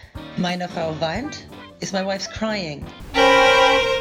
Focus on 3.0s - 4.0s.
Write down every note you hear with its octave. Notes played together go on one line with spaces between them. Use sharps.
C#4 A#4 C5 G5 B5